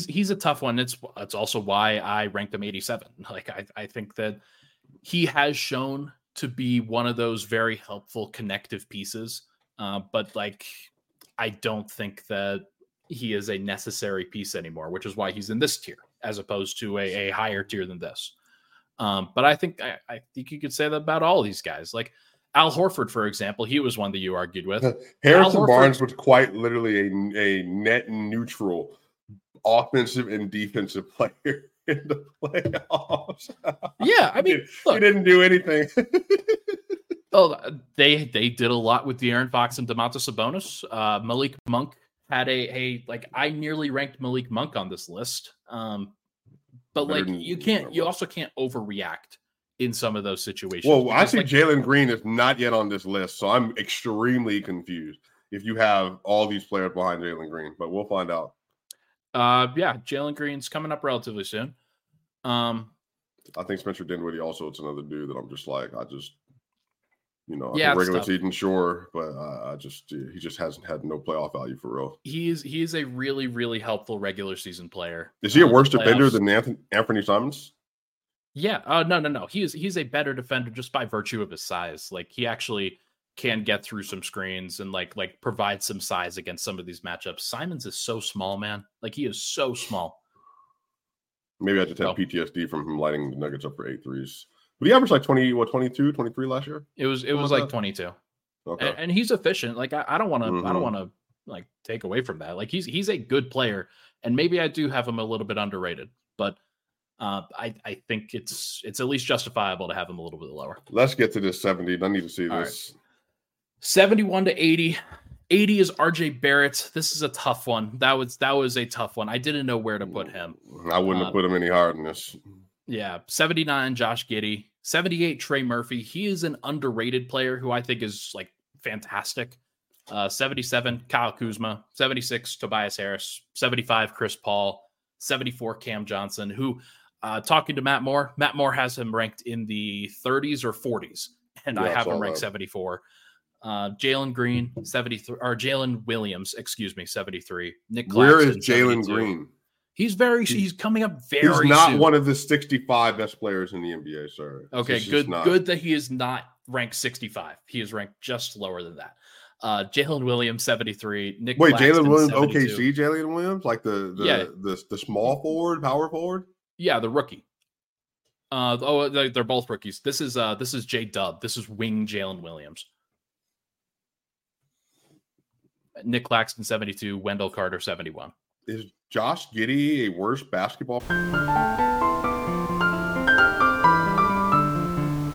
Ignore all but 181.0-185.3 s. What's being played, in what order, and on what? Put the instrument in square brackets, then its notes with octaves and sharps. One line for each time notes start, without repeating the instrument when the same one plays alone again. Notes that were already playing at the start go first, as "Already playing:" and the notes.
[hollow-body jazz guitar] F3 [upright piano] G6
[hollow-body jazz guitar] D3 [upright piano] F6
[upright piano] A5
[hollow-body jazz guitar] A3 [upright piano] G5
[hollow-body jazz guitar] B3 [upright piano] A5
[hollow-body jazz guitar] E4 [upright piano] C6
[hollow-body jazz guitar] B3 [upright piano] D6
[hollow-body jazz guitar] F3
F3
[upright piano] F6
[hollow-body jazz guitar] E4
C4
[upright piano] G6
[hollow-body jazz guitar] G4 [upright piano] F6
[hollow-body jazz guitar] C4 [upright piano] D6
[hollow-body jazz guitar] E3 [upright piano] B5
[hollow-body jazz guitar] G3
[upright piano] D6
[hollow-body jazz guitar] G3
[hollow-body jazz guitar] D3 [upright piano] E6
[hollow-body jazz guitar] F3
D3